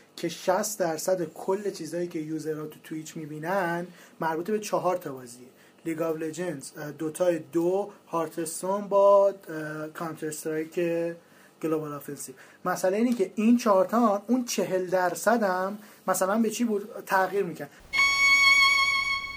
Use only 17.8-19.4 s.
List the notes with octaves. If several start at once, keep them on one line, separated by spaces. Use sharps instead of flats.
C#6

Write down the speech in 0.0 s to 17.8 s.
که 60 درصد کل چیزایی که user ها تو Twitch می‌بینن مربوط به چهار تا بازیه. League of Legends Dota ی دو Hearthstone با Counter-Strike Global Offensive مسئله اینه که این چهارتا اون چهل درصد هم مثلا به چی بود؟ تغییر می‌کرد.